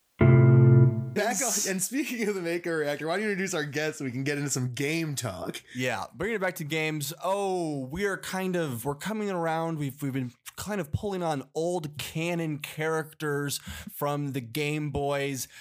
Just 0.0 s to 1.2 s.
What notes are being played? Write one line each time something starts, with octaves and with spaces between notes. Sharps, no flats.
A2 C3 E4 F4 A4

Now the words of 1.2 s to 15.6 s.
Back on, and speaking of the Mako reactor, why don't you introduce our guest so we can get into some game talk? Yeah, bringing it back to games. Oh, we are kind of we're coming around. We've we've been kind of pulling on old canon characters from the Game Boys